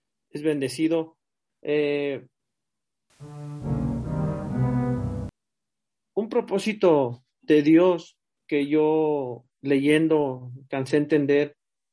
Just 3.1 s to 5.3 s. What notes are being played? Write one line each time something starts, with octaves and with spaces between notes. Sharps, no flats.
D3
F#1 C2 B2 D3 A#3 C#4
F#1 D#3 G3 A#3 C4
B1 C3 G#3 B3
C#2 G2 A#2 E3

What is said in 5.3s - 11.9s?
un propósito de Dios que yo leyendo cansé entender